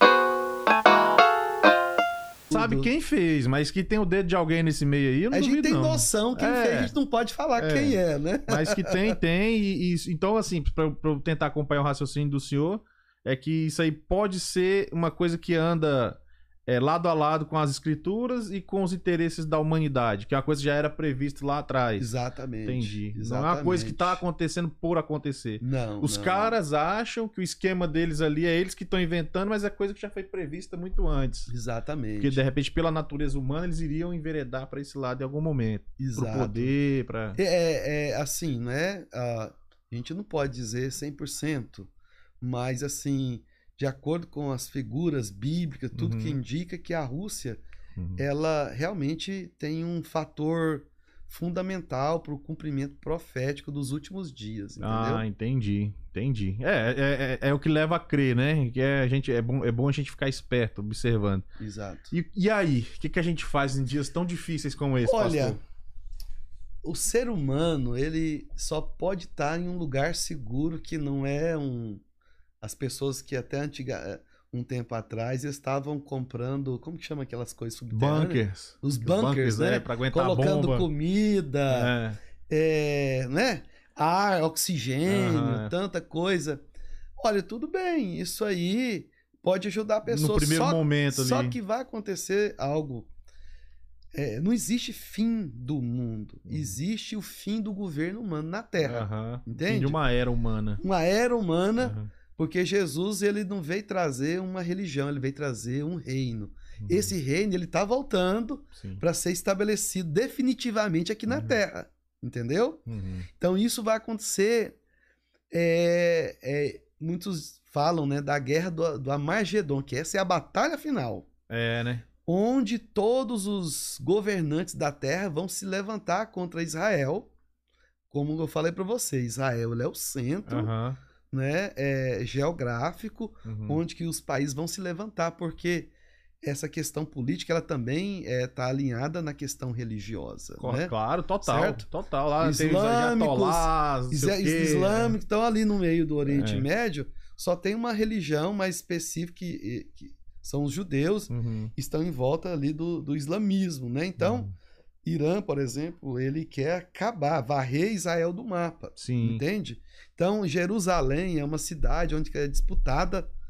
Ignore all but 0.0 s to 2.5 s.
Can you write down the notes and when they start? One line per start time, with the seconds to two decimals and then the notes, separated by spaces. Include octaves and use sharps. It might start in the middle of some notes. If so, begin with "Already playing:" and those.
0.01 B3 F#4 G#4 C5
0.67 A3 G#5
0.86 E3 G#3 A#3 F#4
1.18 F#4 G#4 A4 F5
1.63 F4 F#4 C5 D#5 G5
1.98 F5